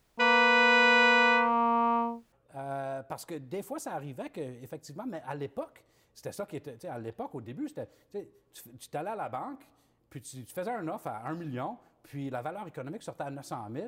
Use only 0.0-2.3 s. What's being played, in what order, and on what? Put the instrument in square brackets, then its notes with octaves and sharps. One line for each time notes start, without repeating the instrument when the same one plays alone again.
[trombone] A#3 [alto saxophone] B4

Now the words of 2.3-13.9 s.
Euh, parce que des fois, ça arrivait qu'effectivement, mais à l'époque, c'était ça qui était. À l'époque, au début, c'était. Tu t'allais à la banque, puis tu, faisais un offre à 1 million, puis la valeur économique sortait à 900 000.